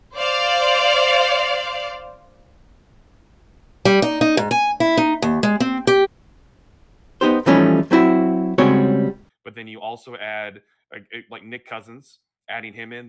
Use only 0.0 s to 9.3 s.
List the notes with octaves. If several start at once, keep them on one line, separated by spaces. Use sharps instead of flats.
C5 D5 F5
G3
D#4
D#4
G#2
G#5
E4
D#4
D#2
G#3
C4
G4
B3 D#4 G4 C5
E3 F3 G3 A3 C#4 D#4
F#3 C4 E4 F#4
C#3 G3 G#3 C4 F#4 C#5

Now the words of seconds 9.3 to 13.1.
But then you also add like, like Nick Cousins, adding him in.